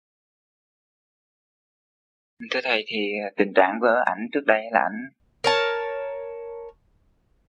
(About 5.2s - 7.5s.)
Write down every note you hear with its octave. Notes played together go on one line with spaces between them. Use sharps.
A#4 C#5 A5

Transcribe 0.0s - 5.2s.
Thưa thầy thì tình trạng của ảnh trước đây là ảnh